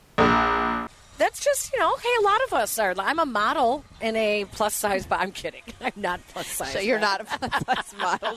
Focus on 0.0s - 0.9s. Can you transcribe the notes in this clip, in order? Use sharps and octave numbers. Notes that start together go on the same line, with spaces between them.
A#1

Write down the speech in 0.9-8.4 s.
That's just, you know, hey, a lot of us are. I'm a model in a plus size, but I'm kidding. I'm not plus size. So you're not a plus model.